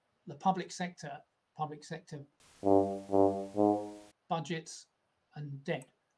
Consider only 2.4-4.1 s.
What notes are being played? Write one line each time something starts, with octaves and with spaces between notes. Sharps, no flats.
G2
G2
G#2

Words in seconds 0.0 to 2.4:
the public sector public sector